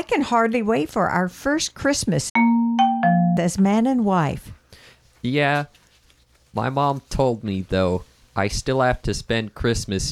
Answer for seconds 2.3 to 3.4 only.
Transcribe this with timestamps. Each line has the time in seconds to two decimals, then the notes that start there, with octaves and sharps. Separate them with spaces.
2.35 A#3
2.79 G5
3.03 F3